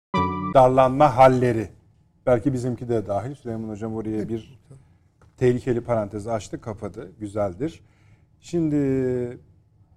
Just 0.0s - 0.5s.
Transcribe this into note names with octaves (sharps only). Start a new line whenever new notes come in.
F#2 D3 F#3 B5 D6